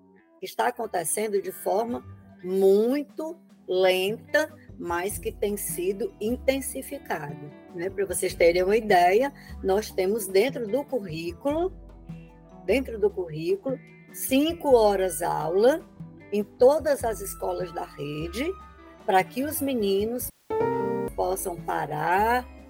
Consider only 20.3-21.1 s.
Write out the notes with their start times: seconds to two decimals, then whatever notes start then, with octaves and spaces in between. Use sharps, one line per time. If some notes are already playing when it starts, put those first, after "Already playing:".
20.50 A4
20.60 C3 A#4
20.80 G3 A#3